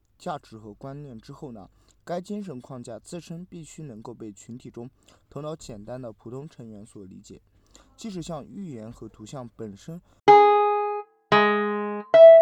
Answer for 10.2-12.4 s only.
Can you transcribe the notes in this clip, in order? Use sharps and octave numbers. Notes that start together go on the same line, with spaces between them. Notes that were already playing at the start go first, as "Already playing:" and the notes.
G#4
G#3
E5